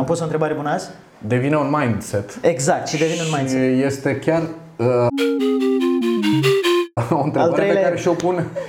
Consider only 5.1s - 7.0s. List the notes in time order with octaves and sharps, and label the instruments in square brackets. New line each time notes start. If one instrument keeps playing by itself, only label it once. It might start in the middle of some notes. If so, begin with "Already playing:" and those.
Already playing: [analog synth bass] C#4
[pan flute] A#4
[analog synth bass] C4 [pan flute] G#4
[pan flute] G4
F4
[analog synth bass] A#3 [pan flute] F4
[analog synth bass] G#3
[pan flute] D#4
[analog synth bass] C#3
[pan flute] G4
F4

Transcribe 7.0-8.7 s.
o întrebare pe treilea- care și-o pun